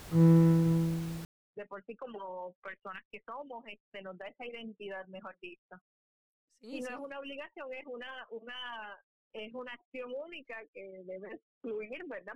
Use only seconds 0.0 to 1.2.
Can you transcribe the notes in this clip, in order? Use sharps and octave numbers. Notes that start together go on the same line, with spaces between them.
E3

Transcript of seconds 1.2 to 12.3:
de por sí como personas que somos, este, nos da esa identidad, mejor dicho. y no es una obligación, es una, una, es una acción única que debe fluir, ¿verdad?